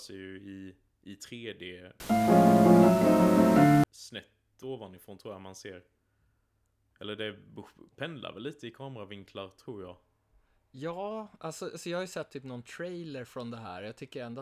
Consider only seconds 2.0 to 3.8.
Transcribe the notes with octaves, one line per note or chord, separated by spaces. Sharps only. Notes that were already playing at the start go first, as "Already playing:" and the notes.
A2 F5
F3 G#3 C#4 F4
A2
F3 G#3 C#4 F4
F#3 E5
A3 C4 D#4 E5
F#3
A3 C4 D#4
D3 F5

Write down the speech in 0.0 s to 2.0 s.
sig ju i, i 3D